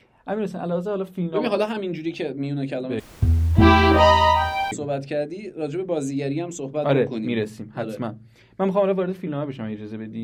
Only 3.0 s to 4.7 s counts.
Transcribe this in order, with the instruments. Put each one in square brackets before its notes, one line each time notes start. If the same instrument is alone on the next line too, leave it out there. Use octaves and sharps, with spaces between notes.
[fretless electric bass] E2
[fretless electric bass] E2 A3 [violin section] E4 G4
[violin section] D#5 A#5 B5
G5